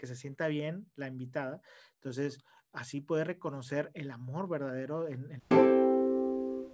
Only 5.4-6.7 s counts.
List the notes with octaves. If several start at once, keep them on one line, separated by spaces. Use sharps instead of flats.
C4 E4 G4 A4 E5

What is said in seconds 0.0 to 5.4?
que se sienta bien la invitada. Entonces, así puede reconocer el amor verdadero en,